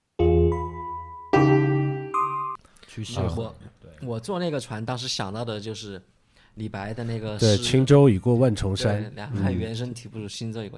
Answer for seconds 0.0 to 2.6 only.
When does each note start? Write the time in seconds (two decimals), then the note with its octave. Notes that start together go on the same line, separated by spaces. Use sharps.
0.19 E2 F4 G#4
0.52 B5
1.33 C#3 D#4 G4
2.14 C6 D6 D#6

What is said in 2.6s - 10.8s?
去那下河我。对，我坐那个船，当时想到的就是李白的那个对，诗轻舟已过万重对山，两汉原声啼不如轻舟已过。